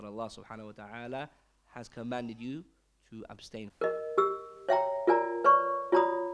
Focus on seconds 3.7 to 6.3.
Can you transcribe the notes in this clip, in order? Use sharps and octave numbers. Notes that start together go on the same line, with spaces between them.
A#4 D#5
G4 E6
C#5 E5 G5 A#5
F4 A#4 D5 G#5 A#5
B4 C#5 D5 C#6
F4 C#5 D5 A#5 B5 D#6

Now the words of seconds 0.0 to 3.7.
Allah subhanahu wa ta'ala has commanded you to abstain